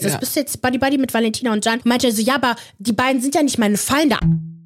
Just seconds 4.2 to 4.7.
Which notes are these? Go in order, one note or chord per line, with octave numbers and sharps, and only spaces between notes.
E3